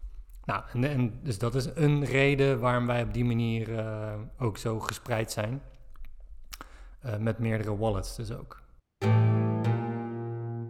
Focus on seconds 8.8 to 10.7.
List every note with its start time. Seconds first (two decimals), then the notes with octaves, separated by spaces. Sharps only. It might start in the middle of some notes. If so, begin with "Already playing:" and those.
9.02 A2 E3 G3
9.64 A#2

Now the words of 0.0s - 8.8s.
Nou, en, en dus dat is een reden waarom wij op die manier eh, ook zo gespreid zijn. Eh, met meerdere wallets dus ook.